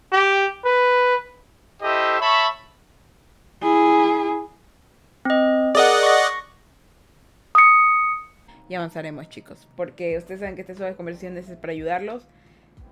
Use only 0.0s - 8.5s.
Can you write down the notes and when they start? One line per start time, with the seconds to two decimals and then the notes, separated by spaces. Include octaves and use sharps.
0.12 G4
0.65 B4
1.82 E4 G4 A4 C5 D#5 E5
2.20 C#5 E5 A5 B5 C#6
3.63 E4 G#4
5.25 C4 D#5
5.75 G#4 A#4 D5 D#5 F#5
6.03 C#6 A#6
7.55 D#6 C#7